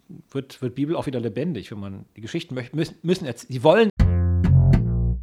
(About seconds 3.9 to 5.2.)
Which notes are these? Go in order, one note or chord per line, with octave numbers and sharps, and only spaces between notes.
F2
F1 C#3
A#1